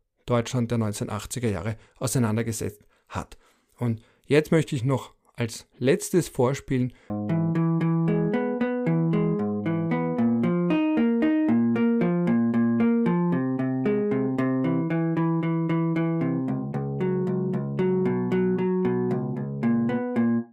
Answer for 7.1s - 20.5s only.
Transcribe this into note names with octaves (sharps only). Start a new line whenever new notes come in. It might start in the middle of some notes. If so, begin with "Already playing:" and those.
Already playing: G#2
E3
E3
E3
G#3
B3
B3
E3
G#3
G#2
E3
B3
A#2
F3
D#4
A#3
D#4
A#2
A#3
F3
A#2
A#2
A#3
F3
C3
C3
G#3
C3
C3
E3
E3
E3
E3
E3
E3
C3
C#2
C#2
F#3
C#2
C#2
F#3
B2
F#3
F#3
B2
C#2
C#2
A#2
B3
A#2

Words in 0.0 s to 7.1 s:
Deutschland der 1980er Jahre auseinandergesetzt hat. Und jetzt möchte ich noch als letztes vorspielen